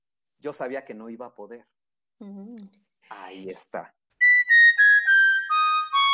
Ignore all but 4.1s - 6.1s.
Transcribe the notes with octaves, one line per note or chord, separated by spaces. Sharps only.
B6
A#6
G#6
G6
D#6
C#6